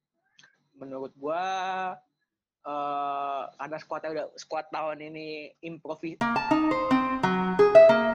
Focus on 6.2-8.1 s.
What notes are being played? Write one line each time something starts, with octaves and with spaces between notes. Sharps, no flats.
A#3
A5
D#4
C5
C4
F#3
G#4
E5
A#3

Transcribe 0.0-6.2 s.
menurut gua eh karena squadnya udah squad tahun ini improve